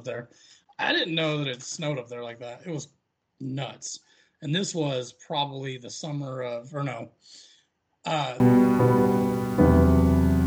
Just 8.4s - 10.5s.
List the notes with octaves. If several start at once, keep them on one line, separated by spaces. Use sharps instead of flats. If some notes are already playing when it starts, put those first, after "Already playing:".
Already playing: B2 G3 B3
B2 G3 B3
E2 C3 F#3 B3